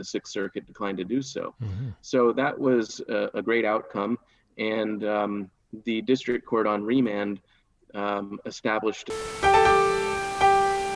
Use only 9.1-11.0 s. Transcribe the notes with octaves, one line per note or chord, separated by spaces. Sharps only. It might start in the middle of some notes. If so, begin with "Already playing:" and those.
Already playing: A4
G4 G5
A4 A5
G4 G5
G4 G5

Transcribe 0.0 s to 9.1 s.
the Sixth Circuit declined to do so. Mm-hmm. So that was a, a great outcome. And um, the district court on remand um, established